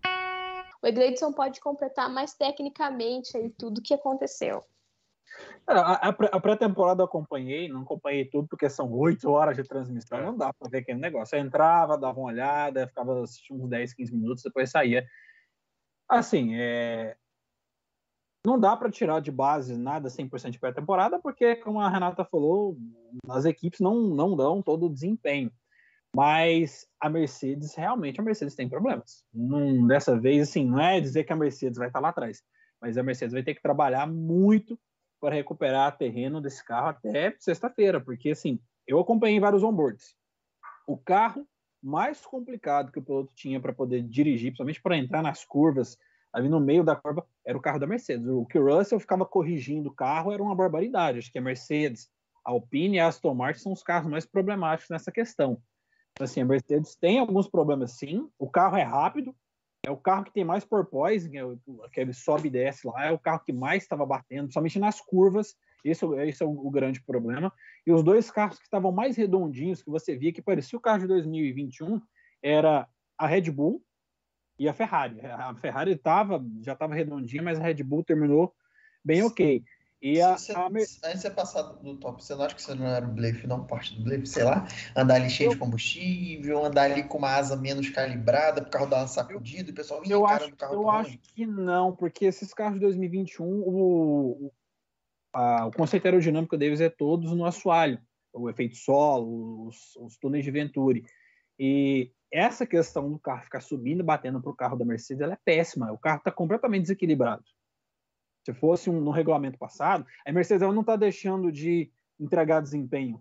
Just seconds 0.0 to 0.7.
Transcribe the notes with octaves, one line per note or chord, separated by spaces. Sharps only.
F#4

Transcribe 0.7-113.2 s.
O Egleidson pode completar mais tecnicamente aí tudo que aconteceu. É, a, a pré-temporada eu acompanhei, não acompanhei tudo, porque são oito horas de transmissão, não dá para ver aquele negócio. Eu entrava, dava uma olhada, ficava assistindo uns 10, 15 minutos, depois saía. Assim, é... não dá para tirar de base nada 100% de pré-temporada, porque, como a Renata falou, as equipes não, não dão todo o desempenho. Mas a Mercedes, realmente, a Mercedes tem problemas. Não, dessa vez, assim, não é dizer que a Mercedes vai estar lá atrás, mas a Mercedes vai ter que trabalhar muito para recuperar terreno desse carro até sexta-feira, porque assim, eu acompanhei vários onboards. O carro mais complicado que o piloto tinha para poder dirigir, principalmente para entrar nas curvas, ali no meio da curva, era o carro da Mercedes. O que o Russell ficava corrigindo o carro era uma barbaridade. Acho que a Mercedes, a Alpine e a Aston Martin são os carros mais problemáticos nessa questão. Então, assim, a Mercedes tem alguns problemas sim, o carro é rápido, é o carro que tem mais porpoise, é aquele sobe e desce lá, é o carro que mais estava batendo, somente nas curvas. Esse, esse é o, o, grande problema. E os dois carros que estavam mais redondinhos, que você via que parecia o carro de 2021, era a Red Bull e a Ferrari. A Ferrari tava, já estava redondinha, mas a Red Bull terminou bem ok. E a, você, a... Antes de você passar do top, você não acha que você não era um blefe, não parte do blefe? Sei lá, andar ali cheio eu... de combustível, andar ali com uma asa menos calibrada, o carro dar uma sacudida e o pessoal eu acho, carro Eu acho que não, porque esses carros de 2021, o, o, a, o conceito aerodinâmico deles é todos no assoalho, o efeito solo, os, os túneis de Venturi. E essa questão do carro ficar subindo, batendo para o carro da Mercedes, ela é péssima. O carro está completamente desequilibrado. Se fosse um, no regulamento passado, a Mercedes não está deixando de entregar desempenho.